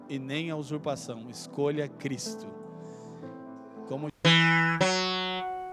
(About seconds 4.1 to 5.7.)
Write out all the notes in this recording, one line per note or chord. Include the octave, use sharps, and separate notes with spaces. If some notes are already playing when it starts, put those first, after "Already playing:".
E3
F#3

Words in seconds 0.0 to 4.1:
e nem a usurpação, escolha Cristo. Como